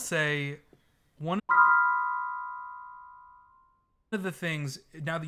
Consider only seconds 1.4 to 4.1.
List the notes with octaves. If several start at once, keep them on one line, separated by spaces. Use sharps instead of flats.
B5 C6 D#6 F6 B6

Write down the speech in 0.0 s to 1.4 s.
say one